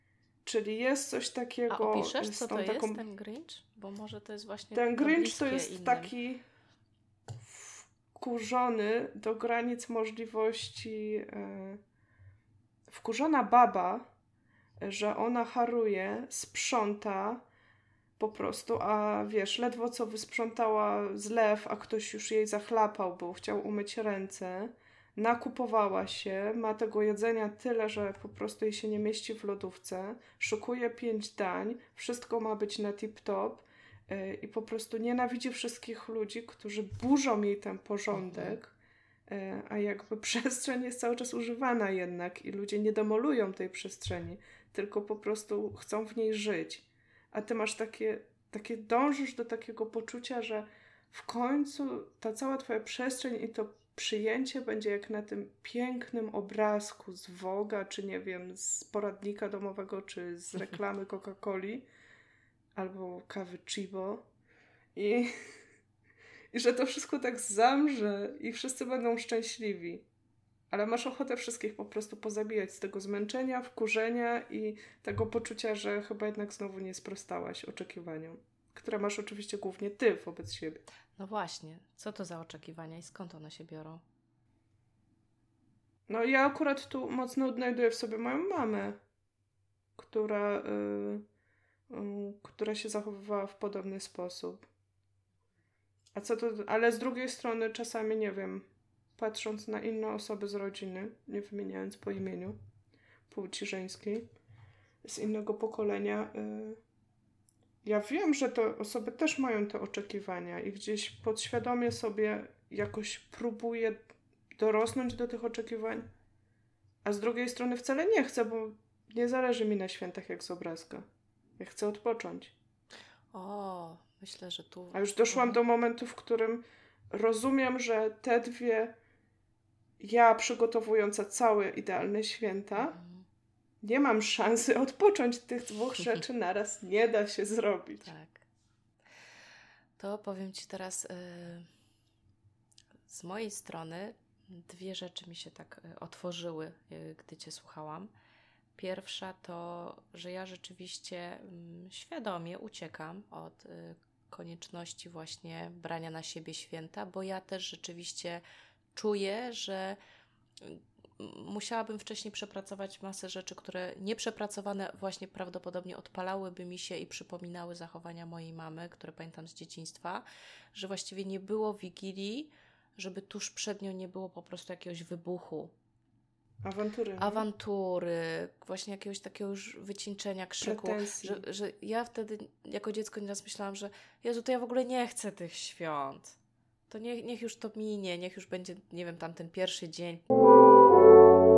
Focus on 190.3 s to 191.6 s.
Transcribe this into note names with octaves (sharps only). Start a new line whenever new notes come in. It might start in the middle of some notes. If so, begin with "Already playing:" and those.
Already playing: B2 A3 C4
G4 B4
F#2 F#3 A3 F#4 A4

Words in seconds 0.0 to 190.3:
Czyli jest coś takiego. A opiszesz, co to taką... jest ten Grinch? Bo może to jest właśnie. Ten Grinch to jest innym. taki wkurzony do granic możliwości. E, wkurzona baba, że ona haruje, sprząta, po prostu, a wiesz, ledwo co wysprzątała zlew, a ktoś już jej zachlapał, bo chciał umyć ręce, nakupowała się, ma tego jedzenia tyle, że po prostu jej się nie mieści w lodówce, szukuje pięć dań, wszystko ma być na tip-top yy, i po prostu nienawidzi wszystkich ludzi, którzy burzą jej ten porządek, yy, a jakby przestrzeń jest cały czas używana jednak i ludzie nie demolują tej przestrzeni, tylko po prostu chcą w niej żyć. A ty masz takie, takie dążysz do takiego poczucia, że w końcu ta cała twoja przestrzeń i to przyjęcie będzie jak na tym pięknym obrazku z Woga, czy nie wiem, z poradnika domowego, czy z reklamy Coca-Coli, albo kawy Chibo. I, I że to wszystko tak zamrze i wszyscy będą szczęśliwi. Ale masz ochotę wszystkich po prostu pozabijać z tego zmęczenia, wkurzenia i tego poczucia, że chyba jednak znowu nie sprostałaś oczekiwaniom które masz oczywiście głównie ty wobec siebie. No właśnie, co to za oczekiwania i skąd one się biorą? No ja akurat tu mocno odnajduję w sobie moją mamę, która, yy, yy, która się zachowywała w podobny sposób. A co to, ale z drugiej strony czasami nie wiem, patrząc na inne osoby z rodziny, nie wymieniając po imieniu, płci żeńskiej, z innego pokolenia, yy, ja wiem, że te osoby też mają te oczekiwania i gdzieś podświadomie sobie jakoś próbuję dorosnąć do tych oczekiwań, a z drugiej strony wcale nie chcę, bo nie zależy mi na świętach jak z obrazka. Ja chcę odpocząć. O, myślę, że tu. A już doszłam do momentu, w którym rozumiem, że te dwie ja przygotowująca całe idealne święta. Nie mam szansy odpocząć tych dwóch rzeczy naraz. Nie da się zrobić. Tak. To powiem Ci teraz yy, z mojej strony dwie rzeczy mi się tak y, otworzyły, yy, gdy Cię słuchałam. Pierwsza to, że ja rzeczywiście yy, świadomie uciekam od y, konieczności właśnie brania na siebie święta, bo ja też rzeczywiście czuję, że musiałabym wcześniej przepracować masę rzeczy, które nieprzepracowane właśnie prawdopodobnie odpalałyby mi się i przypominały zachowania mojej mamy, które pamiętam z dzieciństwa, że właściwie nie było wigilii, żeby tuż przed nią nie było po prostu jakiegoś wybuchu. Awantury. Awantury, właśnie jakiegoś takiego już wycieńczenia, krzyku. Że, że ja wtedy jako dziecko nieraz myślałam, że Jezu, to ja w ogóle nie chcę tych świąt to niech, niech już to minie, niech już będzie, nie wiem, tam ten pierwszy dzień